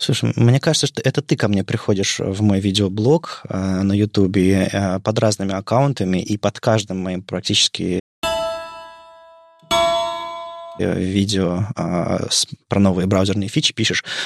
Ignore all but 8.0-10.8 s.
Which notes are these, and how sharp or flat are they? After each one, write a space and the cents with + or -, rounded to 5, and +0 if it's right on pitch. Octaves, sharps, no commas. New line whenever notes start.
E4 +0 A5 +0
E4 +40 A#5 -10 C#6 +35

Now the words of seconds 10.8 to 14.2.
видео э, с, про новые браузерные фичи пишешь,